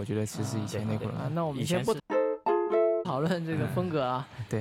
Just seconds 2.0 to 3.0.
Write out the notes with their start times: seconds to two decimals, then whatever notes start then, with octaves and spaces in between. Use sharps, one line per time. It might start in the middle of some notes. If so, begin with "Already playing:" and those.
2.10 D#4 A4 C5
2.46 F4 G#4 F5 A5
2.70 F4 A4 E5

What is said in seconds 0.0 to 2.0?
我觉得其实以前内库隆啊，那我们先不以前是。